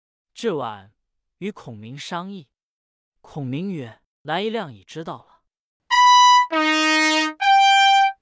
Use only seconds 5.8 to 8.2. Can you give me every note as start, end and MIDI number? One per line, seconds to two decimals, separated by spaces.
5.92 6.40 83
6.53 7.26 63
7.42 8.06 79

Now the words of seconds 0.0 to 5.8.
至晚，与孔明商议。孔明曰：“来一亮已知道了。